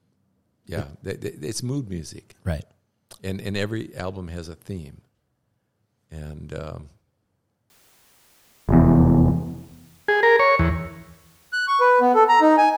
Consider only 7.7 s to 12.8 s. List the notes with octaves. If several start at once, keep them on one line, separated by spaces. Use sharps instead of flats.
F1 E2
G#4
A#4
C#5
E2
F#6
C#6
B4
B3
A4
A#5
D#4
G#5